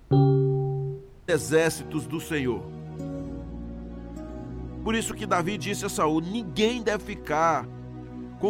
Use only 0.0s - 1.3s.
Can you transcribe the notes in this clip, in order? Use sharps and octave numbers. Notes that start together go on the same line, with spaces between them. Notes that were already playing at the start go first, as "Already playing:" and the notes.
C#3 G4